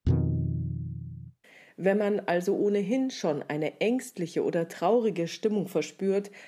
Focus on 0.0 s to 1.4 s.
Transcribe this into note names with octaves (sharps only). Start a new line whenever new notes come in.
F2 B2 D#3